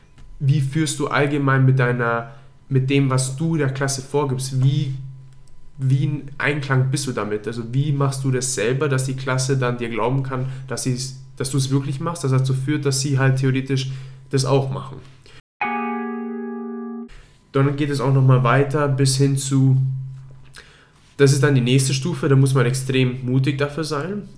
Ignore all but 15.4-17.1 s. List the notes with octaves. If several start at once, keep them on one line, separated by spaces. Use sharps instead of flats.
A#3 G4 G#4 F#5 G#5